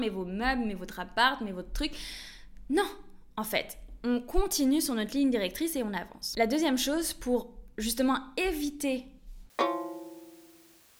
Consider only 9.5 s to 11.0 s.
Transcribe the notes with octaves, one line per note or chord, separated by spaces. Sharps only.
E3 F3 C#5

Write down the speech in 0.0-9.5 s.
mais vos meubles, mais votre appart, mais votre truc? Non, en fait, on continue sur notre ligne directrice et on avance. La deuxième chose, pour justement éviter